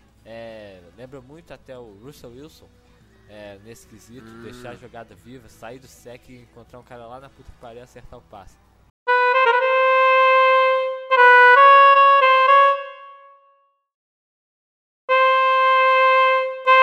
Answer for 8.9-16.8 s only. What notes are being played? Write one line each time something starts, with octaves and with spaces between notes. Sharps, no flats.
B4
C5
A#4
B4
C5
C5
B4
C#5
C#5
C5
C#5
C5
C5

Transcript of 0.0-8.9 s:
É, lembra muito até o Russell Wilson é, nesse quesito, deixar a jogada viva, sair do sec e encontrar um cara lá na puta que pariu acertar o passe.